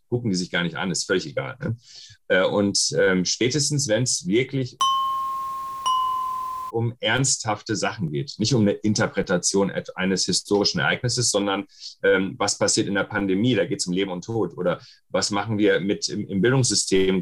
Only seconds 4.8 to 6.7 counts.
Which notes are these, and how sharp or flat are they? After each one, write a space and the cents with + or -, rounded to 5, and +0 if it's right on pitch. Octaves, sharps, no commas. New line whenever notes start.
C6 +40
C6 -30